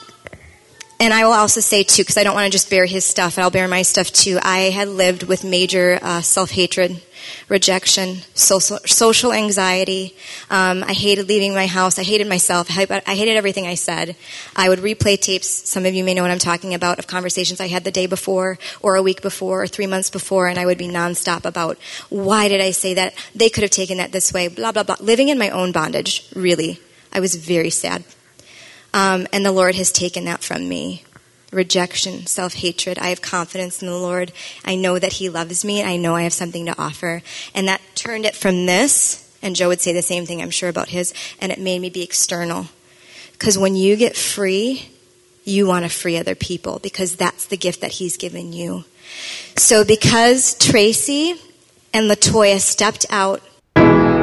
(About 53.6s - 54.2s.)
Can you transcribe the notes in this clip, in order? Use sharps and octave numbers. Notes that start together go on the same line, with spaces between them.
B1 B2 E3 G#3 E4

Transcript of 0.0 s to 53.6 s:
and I will also say too, because I don't want to just bear his stuff, I'll bear my stuff too. I had lived with major uh, self hatred, rejection, social, social anxiety. Um, I hated leaving my house. I hated myself. I, I hated everything I said. I would replay tapes. Some of you may know what I'm talking about of conversations I had the day before, or a week before, or three months before, and I would be nonstop about why did I say that? They could have taken that this way. Blah blah blah. Living in my own bondage. Really, I was very sad. Um, and the Lord has taken that from me. Rejection, self hatred. I have confidence in the Lord. I know that He loves me. I know I have something to offer. And that turned it from this, and Joe would say the same thing, I'm sure, about his, and it made me be external. Because when you get free, you want to free other people because that's the gift that He's given you. So because Tracy and Latoya stepped out